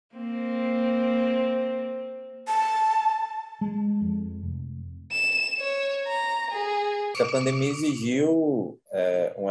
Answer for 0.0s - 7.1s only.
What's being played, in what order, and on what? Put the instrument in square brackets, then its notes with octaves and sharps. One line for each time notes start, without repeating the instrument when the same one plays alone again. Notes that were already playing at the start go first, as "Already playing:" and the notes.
[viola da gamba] A#3 C4
[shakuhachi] A5
[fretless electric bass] G#3
F2
F1
[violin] E7
C#5
A#5
G#4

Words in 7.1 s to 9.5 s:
que a pandemia exigiu é, um